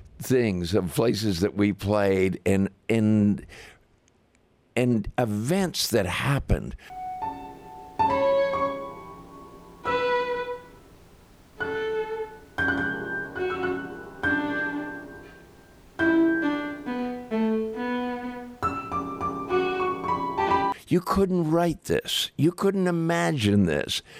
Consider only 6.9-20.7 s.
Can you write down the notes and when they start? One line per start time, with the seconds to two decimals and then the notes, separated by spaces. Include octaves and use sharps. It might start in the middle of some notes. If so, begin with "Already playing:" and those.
Already playing: F#5
7.22 A5
7.99 A5
8.09 C#5 B5
8.53 C#6
9.85 B4 E6
11.60 A4 F#6
12.58 G6
12.68 F#6
12.78 G6
13.36 F#4 F#6
13.50 E6
13.63 F#6
14.23 D4 G6
15.99 E4 G6
16.42 D4
16.87 B3
17.31 A3
17.75 B3
18.63 E6
18.92 D6
19.21 D6
19.50 F#4 D6
19.80 C#6
20.04 C#6
20.08 B5
20.38 G4 A5
20.51 B5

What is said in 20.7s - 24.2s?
You couldn't write this. You couldn't imagine this.